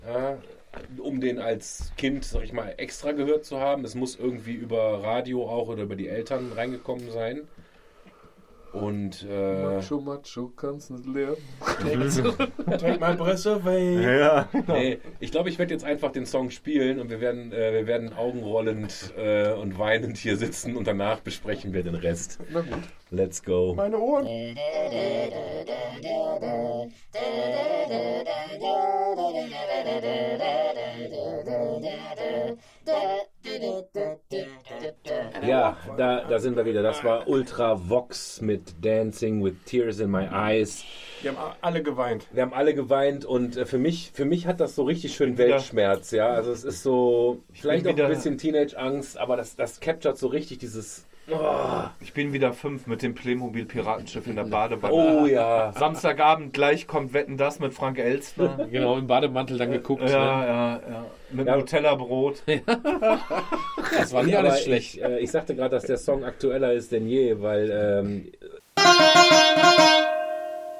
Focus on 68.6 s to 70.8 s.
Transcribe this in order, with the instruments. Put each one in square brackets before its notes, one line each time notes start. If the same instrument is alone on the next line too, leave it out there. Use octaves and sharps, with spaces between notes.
[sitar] G4
F4
D#4
F4
D#4
D#4
F4
D#4